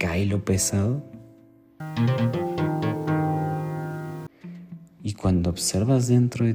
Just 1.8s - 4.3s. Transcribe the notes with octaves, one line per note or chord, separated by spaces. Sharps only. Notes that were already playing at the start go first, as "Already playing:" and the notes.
Already playing: D#3
A#2
C3
A#2
G2 F3
G2 D#3
A2 D#3
G2 D#3